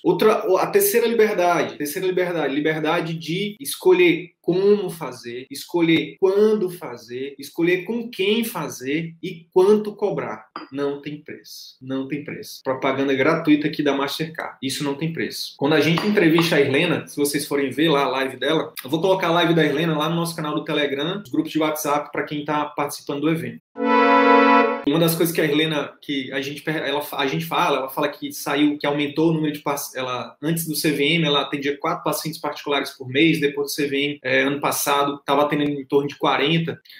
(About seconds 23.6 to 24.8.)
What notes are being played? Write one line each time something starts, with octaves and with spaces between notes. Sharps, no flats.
A#3 C#4 A4 B4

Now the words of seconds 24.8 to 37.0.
Uma das coisas que a Irlena, que a gente, ela, a gente fala, ela fala que saiu, que aumentou o número de ela antes do CVM, ela atendia quatro pacientes particulares por mês, depois do CVM, é, ano passado, estava atendendo em torno de 40